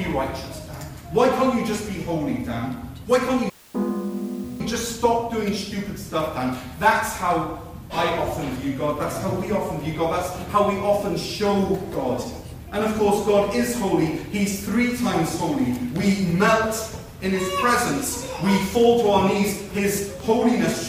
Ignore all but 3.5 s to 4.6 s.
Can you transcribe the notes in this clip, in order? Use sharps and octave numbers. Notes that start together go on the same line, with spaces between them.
G3 G#3 B3 F4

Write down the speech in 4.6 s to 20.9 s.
you just stop doing stupid stuff, Dan? That's how I often view God. That's how we often view God. That's how we often show God. And of course, God is holy. He's three times holy. We melt In His presence, we fall to our knees. His holiness